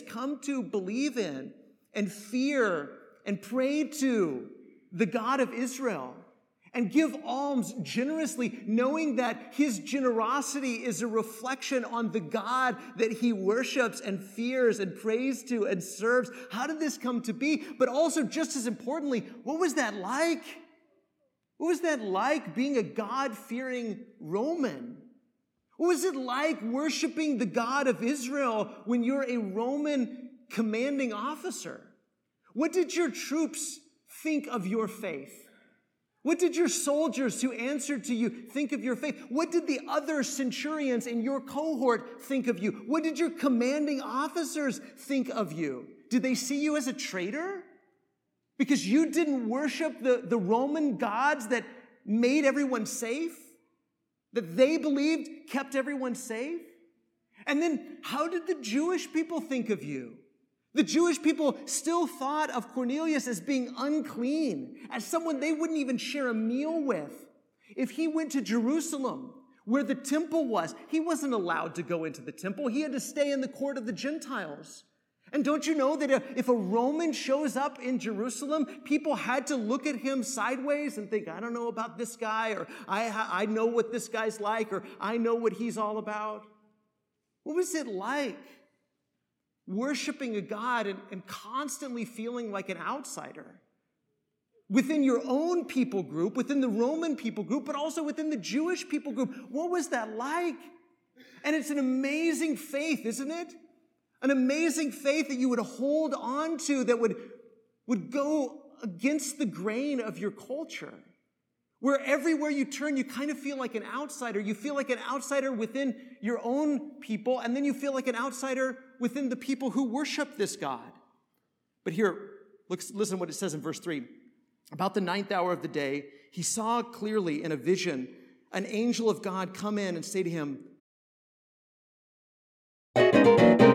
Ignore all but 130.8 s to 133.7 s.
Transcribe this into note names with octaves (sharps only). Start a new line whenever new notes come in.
F#4 G#4 C5 D#5 E5 F#5
G#3 B3 C#4 D#4 D#5
G#3 F4 A#4
E3 F#3 A#3 D4
C3 G#3 A3 C4 C#4 A#4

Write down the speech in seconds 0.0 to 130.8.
come to believe in and fear and pray to the God of Israel and give alms generously, knowing that his generosity is a reflection on the God that he worships and fears and prays to and serves. How did this come to be? But also, just as importantly, what was that like? What was that like being a God fearing Roman? What was it like worshiping the God of Israel when you're a Roman commanding officer? What did your troops think of your faith? What did your soldiers who answered to you think of your faith? What did the other centurions in your cohort think of you? What did your commanding officers think of you? Did they see you as a traitor? Because you didn't worship the, the Roman gods that made everyone safe? That they believed kept everyone safe? And then how did the Jewish people think of you? The Jewish people still thought of Cornelius as being unclean, as someone they wouldn't even share a meal with. If he went to Jerusalem, where the temple was, he wasn't allowed to go into the temple. He had to stay in the court of the Gentiles. And don't you know that if a Roman shows up in Jerusalem, people had to look at him sideways and think, I don't know about this guy, or I, I know what this guy's like, or I know what he's all about. What was it like worshiping a God and, and constantly feeling like an outsider? Within your own people group, within the Roman people group, but also within the Jewish people group. What was that like? And it's an amazing faith, isn't it? An amazing faith that you would hold on to that would, would go against the grain of your culture. Where everywhere you turn, you kind of feel like an outsider. You feel like an outsider within your own people, and then you feel like an outsider within the people who worship this God. But here, look, listen what it says in verse 3. About the ninth hour of the day, he saw clearly in a vision an angel of God come in and say to him,